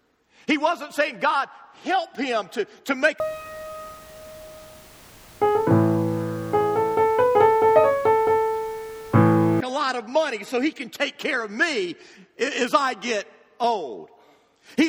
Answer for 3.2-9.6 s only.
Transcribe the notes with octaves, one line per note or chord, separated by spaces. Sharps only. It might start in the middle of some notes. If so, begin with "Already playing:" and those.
Already playing: D#5
G#4
A4
A2 E3 B4
G#4
A4
A4
B4
G#4
A4
A4
D#5
C#5
A4
A4
A2 E3